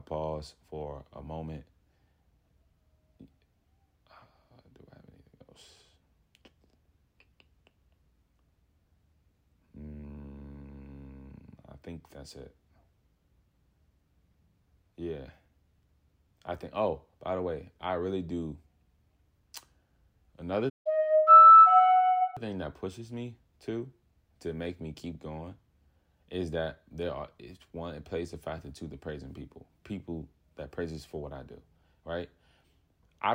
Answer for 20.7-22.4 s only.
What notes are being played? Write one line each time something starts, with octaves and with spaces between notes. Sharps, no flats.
D#5
E6
F#5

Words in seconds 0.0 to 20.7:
pause for a moment. Uh, do I have anything else? Mm, I think that's it. Yeah. I think, oh, by the way, I really do. Another